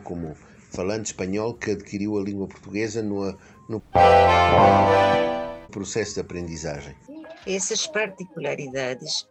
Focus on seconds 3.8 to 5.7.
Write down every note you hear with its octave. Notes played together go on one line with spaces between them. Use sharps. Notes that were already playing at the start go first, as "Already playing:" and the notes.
F2 G4 B4 E5 G5
F4 A4 D5
F2
G2 B3 E4 G4 C5
B3 E4 B4 D5 G5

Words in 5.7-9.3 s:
processo de aprendizagem? Essas particularidades,